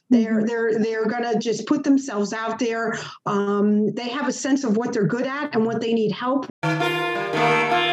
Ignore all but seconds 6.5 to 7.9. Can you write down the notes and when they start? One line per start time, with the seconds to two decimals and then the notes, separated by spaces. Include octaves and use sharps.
6.63 D#3
6.80 F4 A#4
7.15 G3
7.33 D#3 A3 A#3
7.70 A#3 F4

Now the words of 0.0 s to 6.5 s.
They're mm-hmm. they're they're gonna just put themselves out there. Um, they have a sense of what they're good at and what they need help